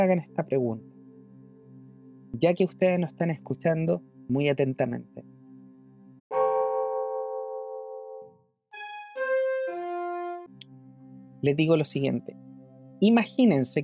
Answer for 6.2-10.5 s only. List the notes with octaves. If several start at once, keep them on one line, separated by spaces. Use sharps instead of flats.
A4 C5 G5 A#5 C#6
G#5
C5
F4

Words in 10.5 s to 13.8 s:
les digo lo siguiente. Imagínense